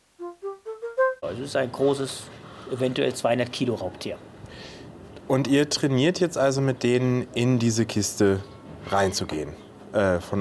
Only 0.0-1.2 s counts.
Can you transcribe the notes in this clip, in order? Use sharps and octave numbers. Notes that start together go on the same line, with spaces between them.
F4
G4
A4
A#4
C5